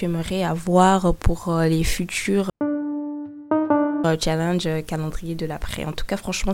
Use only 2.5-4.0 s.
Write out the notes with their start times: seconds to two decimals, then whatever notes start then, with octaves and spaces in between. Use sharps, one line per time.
2.61 D4
3.51 D#4
3.70 D4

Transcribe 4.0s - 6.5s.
euh, challenges calendrier de l'après. En tout cas, franchement,